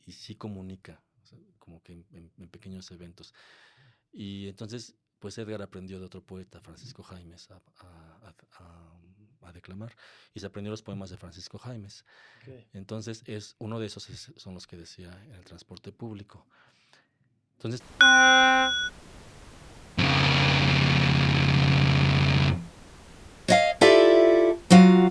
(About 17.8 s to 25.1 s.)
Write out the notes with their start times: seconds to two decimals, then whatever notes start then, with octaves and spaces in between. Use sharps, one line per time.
18.01 C4 F#6
19.98 F2 C#3
23.48 C#5 D#5 F5
23.81 E4 F4 G4 A4 D5 E5
24.70 F#3 F4 F#4 F5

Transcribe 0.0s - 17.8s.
y sí comunica, o sea, como que en- en- en pequeños eventos. Y entonces, pues Edgar aprendió de otro poeta, Francisco Jaimes, a, a- a- a- a declamar. Y se aprendió los poemas de Francisco Jaimes. Entonces, es, uno de esos es- son los que decía en el transporte público. Entonces